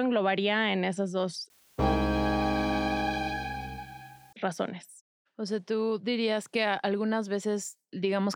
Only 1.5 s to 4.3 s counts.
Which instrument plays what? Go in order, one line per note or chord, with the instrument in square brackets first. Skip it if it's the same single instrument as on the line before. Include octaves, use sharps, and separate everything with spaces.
[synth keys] C2 [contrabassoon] G#2 [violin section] G5 G#5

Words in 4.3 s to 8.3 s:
razones. O sea, tú dirías que algunas veces, digamos